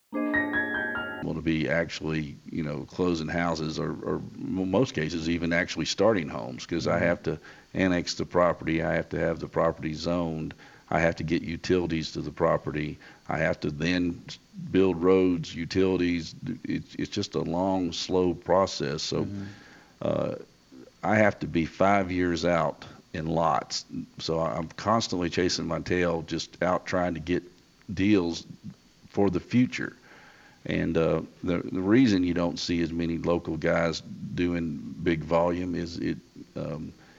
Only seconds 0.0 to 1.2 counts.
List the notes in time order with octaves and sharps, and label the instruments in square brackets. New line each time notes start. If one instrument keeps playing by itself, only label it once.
[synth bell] A#3 D4 G#4 C5 D#5
[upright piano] A#6
G#6
G6
F6